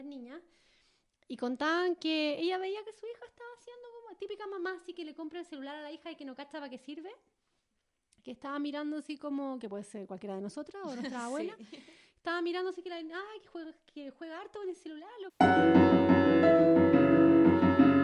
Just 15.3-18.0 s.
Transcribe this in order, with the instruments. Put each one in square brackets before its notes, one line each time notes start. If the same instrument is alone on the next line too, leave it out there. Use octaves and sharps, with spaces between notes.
[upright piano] F#2 F#5
E3
F#2
F#2
F#2
E3
E3 E5
E3
F#2
C#3
E3
E3
F#2
F#2
C#3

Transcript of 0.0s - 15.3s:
las niñas, y contaban que ella veía que su hija estaba haciendo como típica mamá, así que le compra el celular a la hija y que no cacha para qué sirve. Que estaba mirando así como, que puede ser cualquiera de nosotras o nuestra abuela. Estaba mirando así que la ay, que juega, que juega harto con el celular, lo